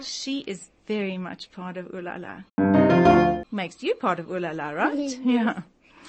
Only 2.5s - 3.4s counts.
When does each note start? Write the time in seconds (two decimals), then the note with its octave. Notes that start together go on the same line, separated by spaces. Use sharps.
2.58 G2
2.74 C3 D#4
2.89 F3 F4
3.05 D2 F4